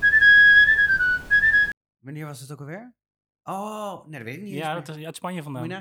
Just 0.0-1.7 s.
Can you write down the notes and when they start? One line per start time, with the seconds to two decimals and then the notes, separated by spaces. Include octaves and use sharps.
0.03 G#6
0.12 A6
0.21 G#6
0.67 A6
0.77 G#6
0.88 G6
0.99 F#6
1.31 G#6
1.42 A6
1.52 G#6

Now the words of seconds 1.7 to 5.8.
Wanneer was het ook alweer? Oh, nee, dat weet ik niet. Ja, dat is uit Spanje Moet je vandaan.